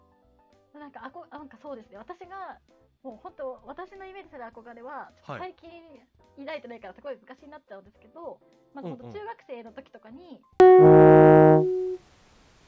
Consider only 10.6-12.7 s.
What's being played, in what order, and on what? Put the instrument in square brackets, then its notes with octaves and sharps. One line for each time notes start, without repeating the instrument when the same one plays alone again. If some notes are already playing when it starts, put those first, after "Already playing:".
Already playing: [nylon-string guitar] F#4
[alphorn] D#3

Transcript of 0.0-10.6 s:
ん。なんかあこなんかそうですね。私がもう本当私のイメージする憧れははい。最近抱いてないからすごい昔になっちゃうんですけど、まあ、うんうん。本当中学生の時とかに